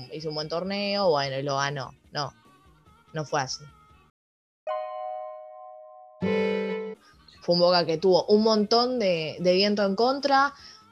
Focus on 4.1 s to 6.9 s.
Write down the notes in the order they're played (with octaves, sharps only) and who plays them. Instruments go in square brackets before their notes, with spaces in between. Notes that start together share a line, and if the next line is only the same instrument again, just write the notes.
[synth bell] D#5 F#5 C6
[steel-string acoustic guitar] G3 C5 [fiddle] A4 B4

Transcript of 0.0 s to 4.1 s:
hizo un buen torneo, bueno, y lo ganó. No, no fue así.